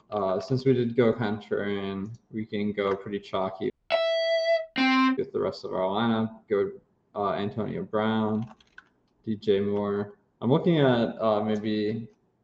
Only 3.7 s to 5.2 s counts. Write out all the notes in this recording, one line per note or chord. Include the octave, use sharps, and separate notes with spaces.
E5
C4